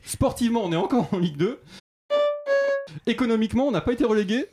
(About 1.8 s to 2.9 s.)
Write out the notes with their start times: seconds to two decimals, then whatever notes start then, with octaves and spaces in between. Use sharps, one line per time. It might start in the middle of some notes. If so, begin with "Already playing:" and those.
2.10 D5
2.48 C#5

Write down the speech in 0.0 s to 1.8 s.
sportivement, on est encore en Ligue 2.